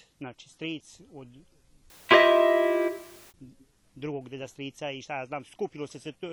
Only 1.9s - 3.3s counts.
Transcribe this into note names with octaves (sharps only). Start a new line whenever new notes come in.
E4 F4 G4 C#5 D#5 E5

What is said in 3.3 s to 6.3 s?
drugog deda strica i šta ja znam, skupilo se